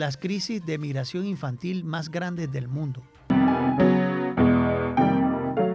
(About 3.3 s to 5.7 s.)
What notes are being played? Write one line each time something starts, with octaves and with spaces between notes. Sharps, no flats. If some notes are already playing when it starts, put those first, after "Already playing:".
Already playing: F2 C3 D#3 G3 B3
G#5
C#3 F#3 B3
E2 B2 G#3
F2 C3 D#3 G3 A#3 G5
F#3 A3 F5